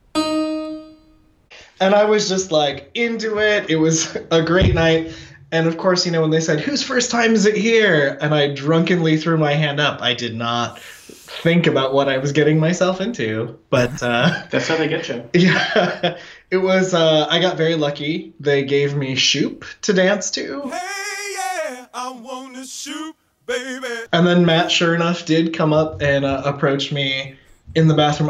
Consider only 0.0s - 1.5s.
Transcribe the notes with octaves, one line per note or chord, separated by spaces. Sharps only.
D#4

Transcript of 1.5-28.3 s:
and I was just like into it. It was a great night. And of course, you know, when they said, Whose first time is it here? And I drunkenly threw my hand up, I did not think about what I was getting myself into. But uh, That's how they get you. yeah, it was, uh, I got very lucky. They gave me Shoop to dance to. Hey, yeah, I wanna shoot, baby. And then Matt, sure enough, did come up and uh, approach me in the bathroom.